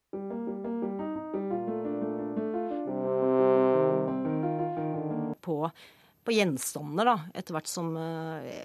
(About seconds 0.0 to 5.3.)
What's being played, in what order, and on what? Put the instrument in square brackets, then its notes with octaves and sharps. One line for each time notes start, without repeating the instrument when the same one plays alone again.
[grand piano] G3
A#3
G3
A#3
G3
D#4
D#4
G3
[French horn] A#2 [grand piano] F4
[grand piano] A3
D4
A3
D4
A3
F4
D4
[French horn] C3 [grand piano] G3
[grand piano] C4
C4
G3
C4
D#3
G3
C4
D#3
F4
F4
D#3
[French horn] D3 [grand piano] D#3
[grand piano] A#3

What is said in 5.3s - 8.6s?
på på gjenstander, da, etter hvert som eh,